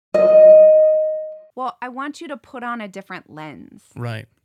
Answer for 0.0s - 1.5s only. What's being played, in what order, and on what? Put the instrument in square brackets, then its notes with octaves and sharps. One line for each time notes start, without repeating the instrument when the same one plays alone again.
[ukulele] D#5